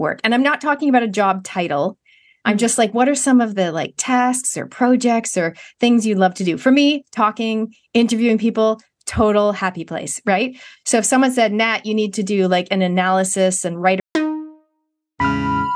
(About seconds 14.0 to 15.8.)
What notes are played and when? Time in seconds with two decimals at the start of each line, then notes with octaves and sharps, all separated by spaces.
14.15 D#4
15.20 E2 A2 C#3 G#3 B5 F6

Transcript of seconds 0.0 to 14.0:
work? And I'm not talking about a job title. I'm just like, what are some of the like tasks or projects or things you'd love to do? For me, talking, interviewing people, total happy place, right? So if someone said, Nat, you need to do like an analysis and write